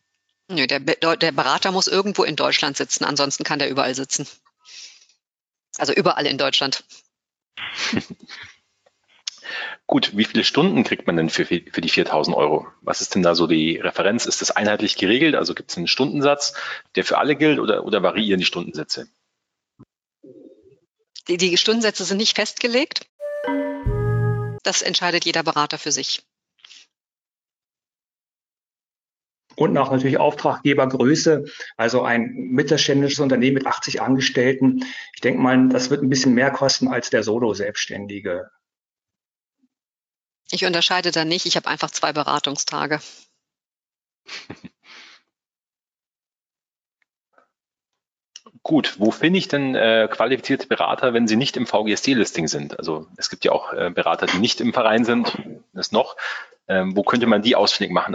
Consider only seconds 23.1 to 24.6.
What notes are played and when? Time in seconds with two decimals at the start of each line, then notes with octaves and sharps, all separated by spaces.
23.20 D5
23.44 C#4 B4
23.86 A#2 E3 G#4